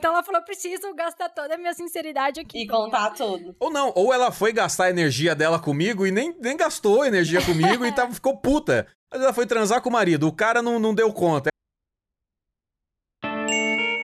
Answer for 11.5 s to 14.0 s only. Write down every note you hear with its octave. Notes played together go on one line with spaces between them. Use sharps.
A3 D4 A4
C#7 F7
A#4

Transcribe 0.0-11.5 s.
Então ela falou: preciso gastar toda a minha sinceridade aqui. E contar tudo. Ou não, ou ela foi gastar a energia dela comigo e nem, nem gastou energia comigo e tava, ficou puta. Mas ela foi transar com o marido, o cara não, não deu conta.